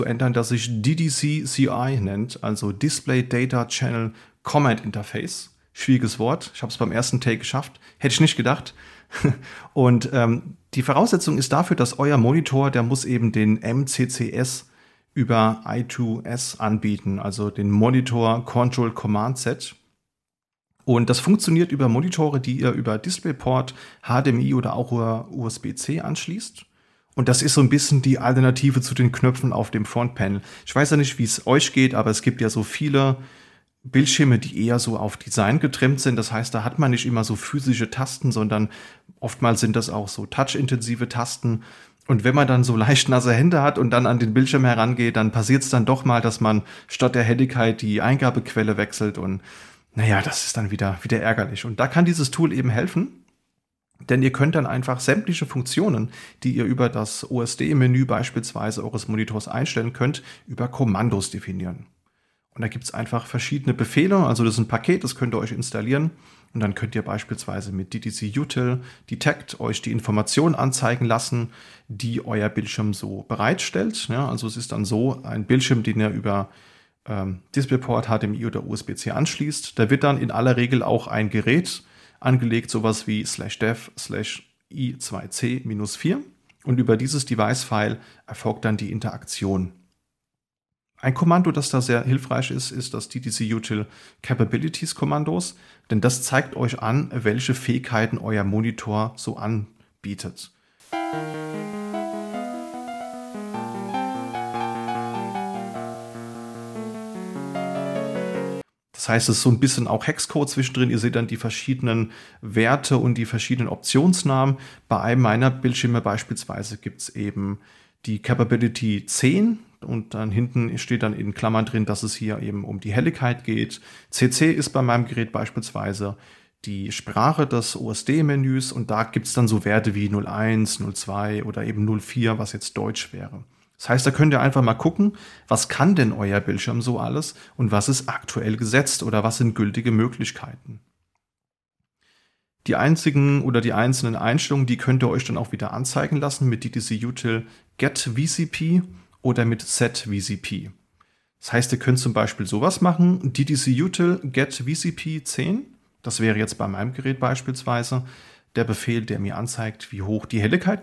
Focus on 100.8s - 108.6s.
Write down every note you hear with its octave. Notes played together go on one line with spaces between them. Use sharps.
E4 F5 G5
D#3
D#3
G#3
G#3
E4 E5 F#5
G#3
B3 D#5 F5
E4
B3 F#5
F5
B3
E5 F#5
B3
G#3
A#2 G5 A5
G3
G#5
C4 G5 A5
A#2
A#2 F#5 G#5
A#2 G#5
G5 A5
A#2
F#5 G#5
A#2
G3 G5 A5
G3 F#5 G#5
A#2 F5 G5
A#2 E5 F#5
A#2
A#2
A#2
A#2
A3
A3
F#3
C#3
F#3 D#5 F5
C#3 D5 E5
D5
A3 C#5 D#5
F#3 B4 C#5
C#3 A#4 C5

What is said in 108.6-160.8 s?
Das heißt, es ist so ein bisschen auch Hexcode zwischendrin. Ihr seht dann die verschiedenen Werte und die verschiedenen Optionsnamen. Bei einem meiner Bildschirme beispielsweise gibt es eben die Capability 10 und dann hinten steht dann in Klammern drin, dass es hier eben um die Helligkeit geht. CC ist bei meinem Gerät beispielsweise die Sprache des OSD-Menüs und da gibt es dann so Werte wie 01, 02 oder eben 04, was jetzt Deutsch wäre. Das heißt, da könnt ihr einfach mal gucken, was kann denn euer Bildschirm so alles und was ist aktuell gesetzt oder was sind gültige Möglichkeiten. Die einzigen oder die einzelnen Einstellungen, die könnt ihr euch dann auch wieder anzeigen lassen mit DTC Util Get VCP oder mit Set VCP. Das heißt, ihr könnt zum Beispiel sowas machen, DTC Util Get VCP 10. Das wäre jetzt bei meinem Gerät beispielsweise der Befehl, der mir anzeigt, wie hoch die Helligkeit